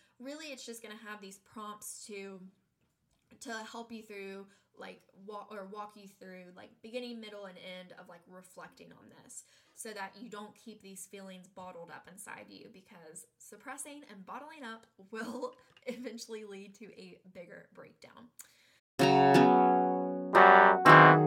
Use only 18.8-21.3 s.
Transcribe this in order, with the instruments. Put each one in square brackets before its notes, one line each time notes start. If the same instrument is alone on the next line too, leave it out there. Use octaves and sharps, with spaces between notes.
[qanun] C#3 F#3 A#5
F#3 B3 C#4
[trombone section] F#2 F#3 G3 [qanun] F#4
[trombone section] B2 E3 C4 [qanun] D#3 F#3 G#4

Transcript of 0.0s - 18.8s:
really it's just gonna have these prompts to to help you through like walk or walk you through like beginning middle and end of like reflecting on this so that you don't keep these feelings bottled up inside you because suppressing and bottling up will eventually lead to a bigger breakdown.